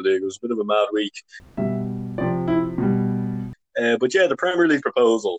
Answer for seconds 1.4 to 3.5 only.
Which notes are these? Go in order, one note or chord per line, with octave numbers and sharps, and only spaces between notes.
B2 G3 E5
C3 F3 D5
E4
B2 G3